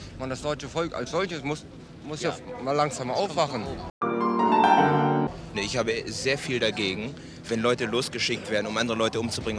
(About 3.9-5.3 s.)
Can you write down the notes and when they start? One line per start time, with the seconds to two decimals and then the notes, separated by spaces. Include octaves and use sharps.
4.01 A#2 G3 A#3 D6
4.21 C6
4.39 G2 F#3 A3 A#5
4.52 A5
4.64 G5
4.77 F#2 D3 F#3 A#3 F#5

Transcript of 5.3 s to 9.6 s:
Ich habe sehr viel dagegen, wenn Leute losgeschickt werden, um andere Leute umzubringen.